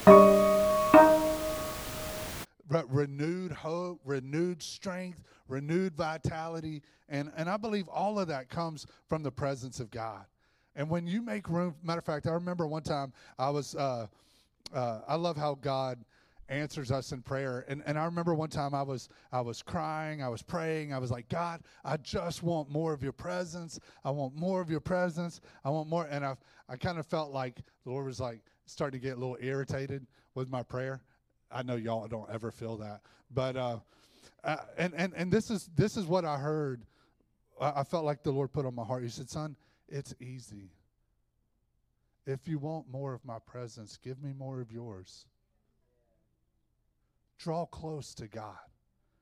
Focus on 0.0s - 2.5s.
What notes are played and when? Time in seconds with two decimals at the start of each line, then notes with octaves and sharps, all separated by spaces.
0.07 G3 D#5 C#6
0.94 D#4